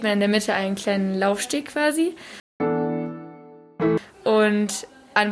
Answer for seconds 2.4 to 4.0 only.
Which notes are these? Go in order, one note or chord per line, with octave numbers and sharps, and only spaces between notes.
E3 B3 D4 A4
E3 A3 E4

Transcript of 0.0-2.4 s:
man in der Mitte einen kleinen Laufsteg quasi.